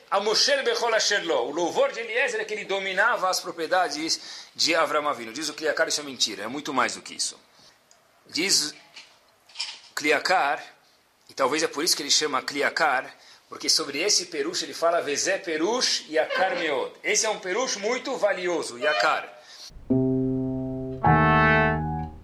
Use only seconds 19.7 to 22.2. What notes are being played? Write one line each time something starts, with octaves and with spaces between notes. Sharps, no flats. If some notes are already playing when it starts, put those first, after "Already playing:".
C3
D#2 A3 F#5 G#5